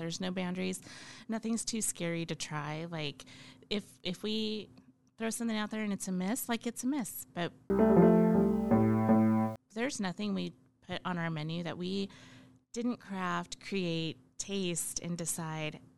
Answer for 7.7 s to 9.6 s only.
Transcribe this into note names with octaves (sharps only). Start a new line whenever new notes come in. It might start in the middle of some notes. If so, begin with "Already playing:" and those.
Already playing: C2
A3
G3
F3
A3
C2
A2
A2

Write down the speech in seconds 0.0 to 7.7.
There's no boundaries. Nothing's too scary to try. Like if if we throw something out there and it's a miss, like it's a miss. But